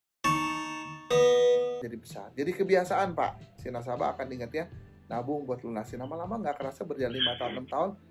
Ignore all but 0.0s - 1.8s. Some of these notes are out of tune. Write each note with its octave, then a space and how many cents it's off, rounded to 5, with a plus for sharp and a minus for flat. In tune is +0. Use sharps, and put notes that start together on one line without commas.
D#4 +0 A5 +0 C#6 +0
B3 -15 D#5 +0